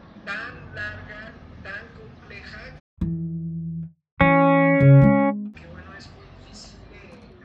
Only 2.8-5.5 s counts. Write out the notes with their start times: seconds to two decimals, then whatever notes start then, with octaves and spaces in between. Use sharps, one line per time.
3.01 F2 E3
4.21 E3 C#4
4.80 C#3
5.02 G#3 C4